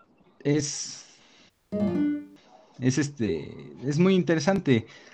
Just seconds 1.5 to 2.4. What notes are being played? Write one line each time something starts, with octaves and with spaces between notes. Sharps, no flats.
G#3
A#2
F3
D4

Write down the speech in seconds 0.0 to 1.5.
es,